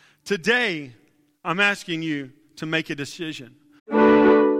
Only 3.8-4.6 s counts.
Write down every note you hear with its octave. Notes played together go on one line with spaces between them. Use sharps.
A3 D4 F#4 B4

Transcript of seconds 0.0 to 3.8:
today I'm asking you to make a decision.